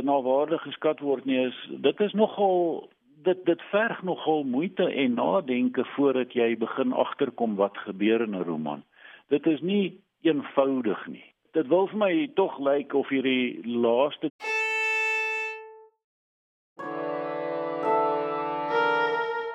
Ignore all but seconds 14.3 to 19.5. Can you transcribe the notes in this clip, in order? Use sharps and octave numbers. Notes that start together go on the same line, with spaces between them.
A4
D3 E3 C#5
A4 E5
A#4